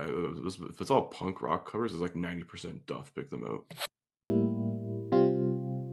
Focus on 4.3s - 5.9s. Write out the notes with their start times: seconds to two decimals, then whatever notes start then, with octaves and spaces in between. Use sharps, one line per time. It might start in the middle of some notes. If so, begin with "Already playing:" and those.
Already playing: A2 G3 A#3 E4
5.12 C3 G3 C4 F4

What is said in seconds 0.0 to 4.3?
If it's all punk rock covers, it's like ninety percent Duff picked them out.